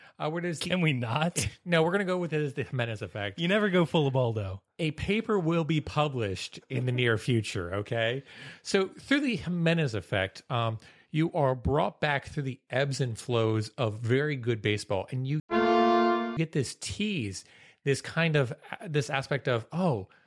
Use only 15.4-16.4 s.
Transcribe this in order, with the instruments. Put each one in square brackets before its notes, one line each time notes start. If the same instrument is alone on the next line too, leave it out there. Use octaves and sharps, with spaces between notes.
[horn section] A3 F4 [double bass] A#3